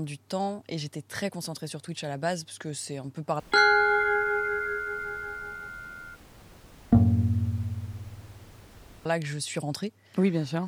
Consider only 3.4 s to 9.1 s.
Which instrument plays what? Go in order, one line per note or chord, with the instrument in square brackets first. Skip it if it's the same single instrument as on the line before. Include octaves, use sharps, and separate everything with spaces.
[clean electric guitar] G#4 [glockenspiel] F6 F#6 C7
[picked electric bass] F#2 A2 A#3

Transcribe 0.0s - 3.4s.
du temps. Et j'étais très concentrée sur Twitch à la base parce que c'est un peu par